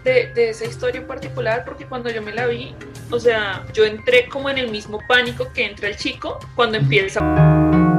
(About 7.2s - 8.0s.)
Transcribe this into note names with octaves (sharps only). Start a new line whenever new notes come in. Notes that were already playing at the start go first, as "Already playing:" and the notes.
Already playing: D#2 F#4
D#3 G#4
F3 F#4